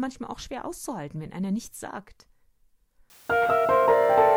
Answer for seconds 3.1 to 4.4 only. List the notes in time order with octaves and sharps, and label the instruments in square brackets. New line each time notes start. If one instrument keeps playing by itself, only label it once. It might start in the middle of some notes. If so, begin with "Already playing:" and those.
[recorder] A#4 [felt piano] F5 F6
[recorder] A#4 [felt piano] E5 E6
[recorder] A#4 [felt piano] C5 C6
[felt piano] A#4 A#5 [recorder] D5
[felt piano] G5
A4 A5